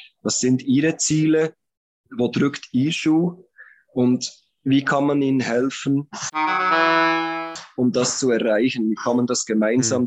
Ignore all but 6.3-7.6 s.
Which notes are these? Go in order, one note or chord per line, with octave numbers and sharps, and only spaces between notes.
D#3
F#3
F#3
E3